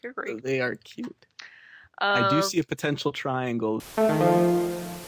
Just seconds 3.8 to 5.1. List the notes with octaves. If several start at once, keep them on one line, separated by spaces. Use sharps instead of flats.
A3
D#3
F3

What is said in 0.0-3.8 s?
a great. they are cute. I do Um, see a potential triangle